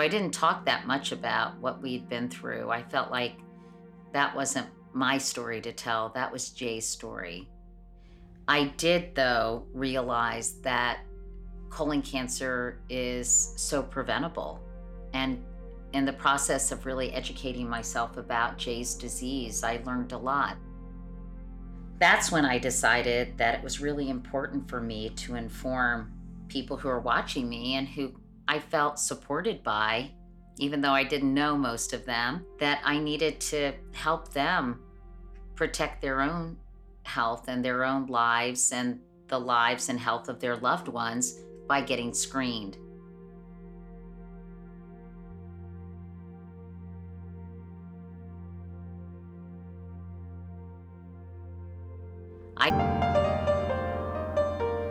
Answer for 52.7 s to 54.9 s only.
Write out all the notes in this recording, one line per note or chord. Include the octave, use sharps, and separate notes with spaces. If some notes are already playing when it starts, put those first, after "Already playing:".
Already playing: F1 D#2 D3 G3 A#3 G5
F5
F5
D5
D#5
D5
C5
D#5
D5
A#4